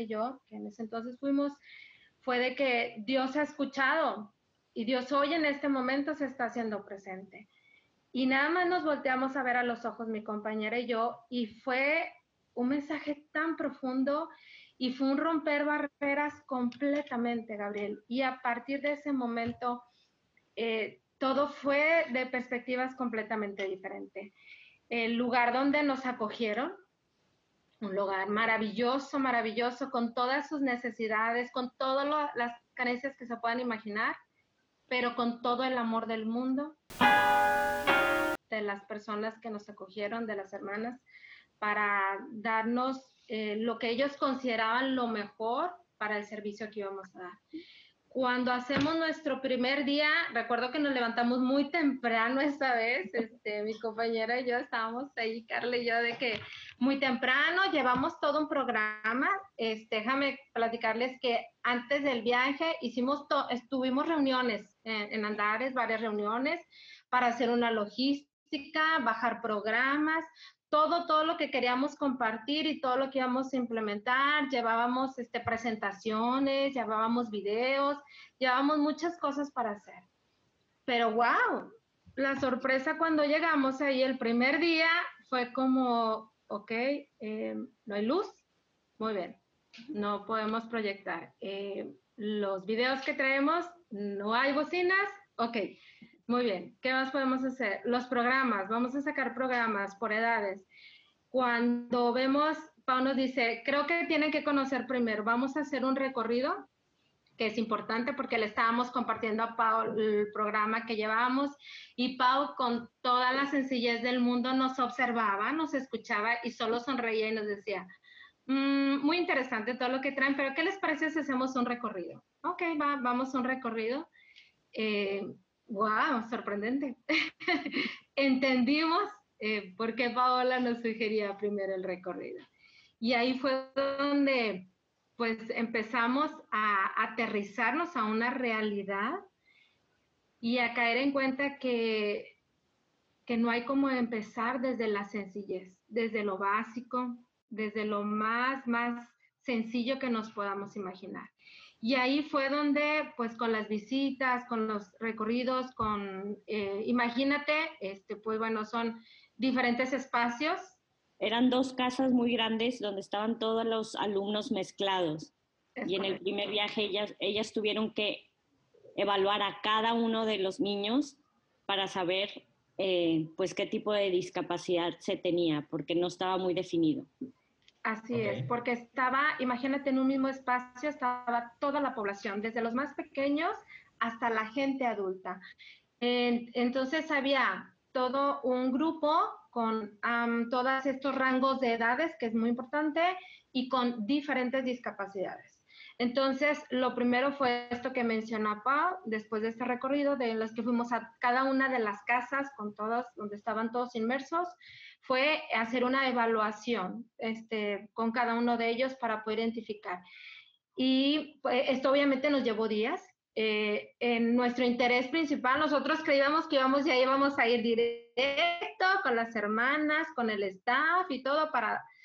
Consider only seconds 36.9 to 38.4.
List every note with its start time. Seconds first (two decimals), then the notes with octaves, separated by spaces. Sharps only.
37.01 B3 D4 G#4 B4
37.87 D#4 F4 G4 C#5